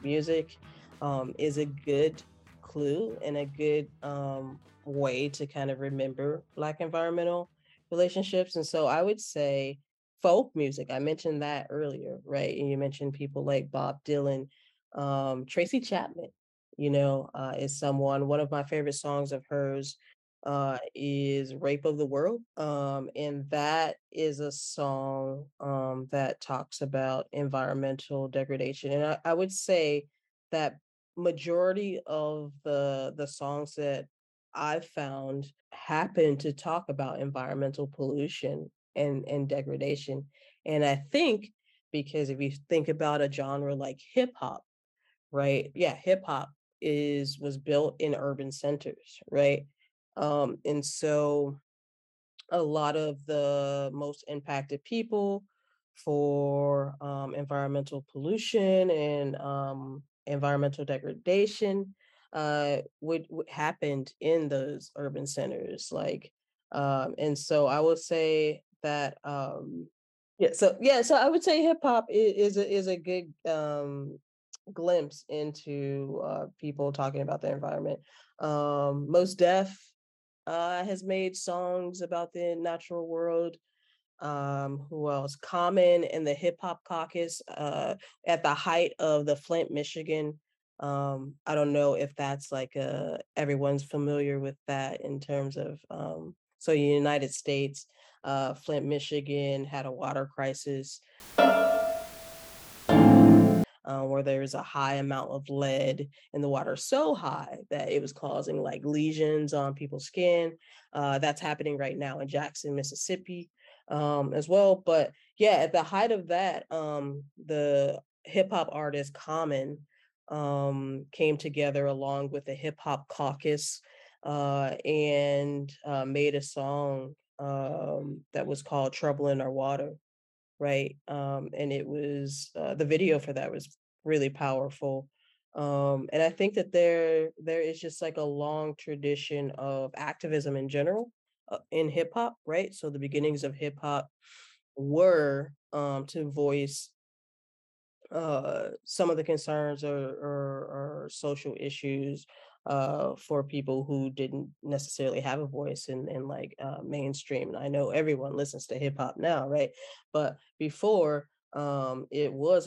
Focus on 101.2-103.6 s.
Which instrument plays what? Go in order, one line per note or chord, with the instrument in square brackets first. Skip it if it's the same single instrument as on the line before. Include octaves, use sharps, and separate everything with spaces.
[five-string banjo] D5 E5 F5
[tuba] A2 [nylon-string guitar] D3 E3 D#4 [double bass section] F3 G#3 C4 [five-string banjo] F4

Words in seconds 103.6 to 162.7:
uh, where there's a high amount of lead in the water, so high that it was causing like lesions on people's skin. Uh, that's happening right now in Jackson, Mississippi, um, as well. But yeah, at the height of that, um, the hip hop artist Common um, came together along with the Hip Hop Caucus uh, and uh, made a song um, that was called Trouble in Our Water right? Um, and it was uh, the video for that was really powerful. Um, and I think that there there is just like a long tradition of activism in general uh, in hip hop, right? So the beginnings of hip hop were um, to voice uh, some of the concerns or, or, or social issues uh, for people who didn't necessarily have a voice in, in like uh, mainstream. And I know everyone listens to hip hop now, right? But before, um, it was